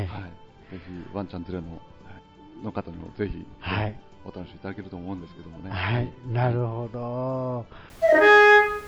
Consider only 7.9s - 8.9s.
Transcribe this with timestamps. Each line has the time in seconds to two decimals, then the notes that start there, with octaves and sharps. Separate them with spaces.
8.02 E5
8.08 D#5
8.14 D#4
8.19 G#4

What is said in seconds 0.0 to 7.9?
えはい。ぜひ、ワンちゃん連れの、はいの方にもぜひ、はい。お楽しみいただけると思うんですけどもね。はい、なるほど。